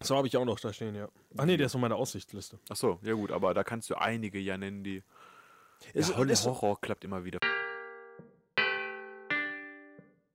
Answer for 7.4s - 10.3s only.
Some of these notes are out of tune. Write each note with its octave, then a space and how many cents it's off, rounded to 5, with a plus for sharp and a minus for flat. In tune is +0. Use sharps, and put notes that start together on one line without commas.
A#3 +0 G4 +15 A#5 +5
A3 -20 G4 +0 B4 +25
D4 +0 G4 +0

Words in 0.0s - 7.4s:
So habe ich auch noch da stehen, ja. Ach nee, der ist auf meiner Aussichtsliste. Achso, ja gut, aber da kannst du einige ja nennen, die. Ist- ja, Horror, ist- Horror klappt immer wieder.